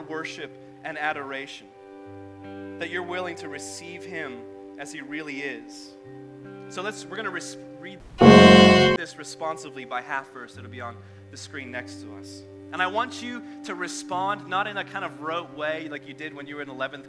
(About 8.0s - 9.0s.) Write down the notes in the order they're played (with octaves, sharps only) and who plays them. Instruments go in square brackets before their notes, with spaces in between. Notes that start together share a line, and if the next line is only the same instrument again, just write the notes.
[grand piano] F#1 G#3 [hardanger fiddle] F#4 C5